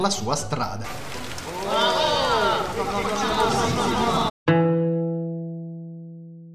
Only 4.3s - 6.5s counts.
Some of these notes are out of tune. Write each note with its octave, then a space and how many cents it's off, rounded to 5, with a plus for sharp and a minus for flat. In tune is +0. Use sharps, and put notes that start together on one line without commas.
E3 +15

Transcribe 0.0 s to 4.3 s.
la sua strada.